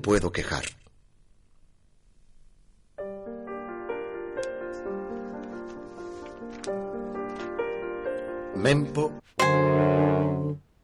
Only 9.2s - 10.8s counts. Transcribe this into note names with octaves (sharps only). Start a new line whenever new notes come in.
F#2 D3 C5 G#5